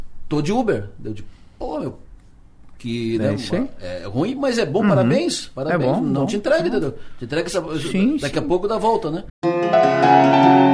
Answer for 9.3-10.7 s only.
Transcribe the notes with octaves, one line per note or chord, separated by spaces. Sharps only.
F3
G#3
E5 F#5
C#3
A#3 F#5 G#5
C#4
G5 A5
F#3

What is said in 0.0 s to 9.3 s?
Tô de Uber. Eu digo, pô, meu, que né, é, é, ruim, mas é bom, uhum. parabéns. Parabéns. É bom, não bom. te entrega, entendeu? Te entrega essa, sim, daqui sim. a pouco dá volta, né?